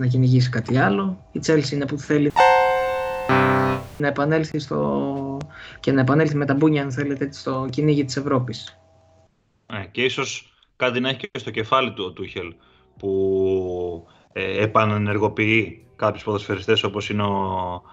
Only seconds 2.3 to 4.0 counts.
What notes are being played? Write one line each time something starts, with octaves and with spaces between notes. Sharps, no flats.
C5 F#5 A5 A#5
G2 C3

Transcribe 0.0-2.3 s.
να κυνηγήσει κάτι άλλο. Η Chelsea είναι που θέλει